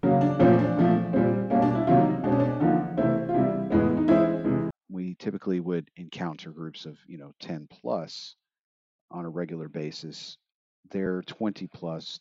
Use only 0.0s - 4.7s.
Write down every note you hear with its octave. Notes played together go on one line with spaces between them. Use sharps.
C#3 F#3 A#3
D4
A#2 F3 A3 C4 C#4
D4
A#2 F3 A3
A#2 G3 C4
B2 G3 A#3 C#4
D4
E4
C3 D#3 F#3 A#3 F4
D#4
B2 G#3 C4 D4
C#4
D4
D3 F3 A#3 D#4
C3 E3 A3 C4 E4
F4
C3 E3 G3 E4
A2 E3 G#3 B3
D#4
E3 G#3 C4 E4
C3 E3 G#3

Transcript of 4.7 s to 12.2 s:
we typically would encounter groups of you know 10 plus on a regular basis. They're 20 plus.